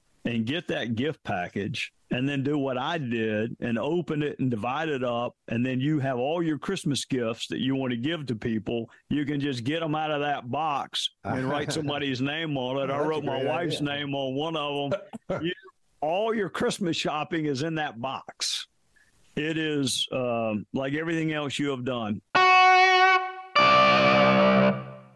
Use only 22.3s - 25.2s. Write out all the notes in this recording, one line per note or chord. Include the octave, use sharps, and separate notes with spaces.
F#4
C2 D5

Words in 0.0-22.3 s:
and get that gift package, and then do what I did and open it and divide it up, and then you have all your Christmas gifts that you want to give to people. You can just get them out of that box and write somebody's name on it. I wrote my wife's idea. name on one of them. you, all your Christmas shopping is in that box. It is um, like everything else you have done.